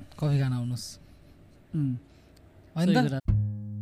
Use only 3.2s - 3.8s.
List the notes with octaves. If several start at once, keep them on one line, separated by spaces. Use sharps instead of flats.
G#2